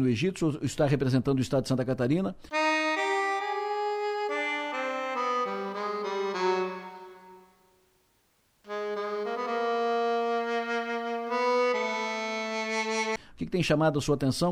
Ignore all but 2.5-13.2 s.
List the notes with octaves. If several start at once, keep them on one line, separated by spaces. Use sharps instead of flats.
D#4
G4
G#4
D4
C4
B3
G3
G#3
G3
F#3
G#3
G#3
A#3
B3
A#3
B3
A3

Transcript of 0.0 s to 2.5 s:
no Egito, está representando o estado de Santa Catarina.